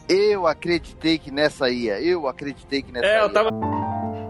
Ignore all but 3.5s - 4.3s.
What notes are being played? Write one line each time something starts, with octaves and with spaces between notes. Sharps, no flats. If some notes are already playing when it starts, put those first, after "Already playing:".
Already playing: A2
G2 A5
A#5
G2 G5
F5
A3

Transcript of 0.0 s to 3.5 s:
eu acreditei que nessa ia. Eu acreditei que nessa É, ia. eu tava.